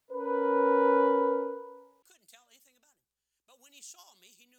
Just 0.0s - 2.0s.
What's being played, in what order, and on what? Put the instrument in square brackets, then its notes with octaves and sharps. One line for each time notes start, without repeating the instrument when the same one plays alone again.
[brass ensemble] C#4 A#4 B4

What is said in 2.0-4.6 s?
couldn't tell anything about him. But when he saw me, he knew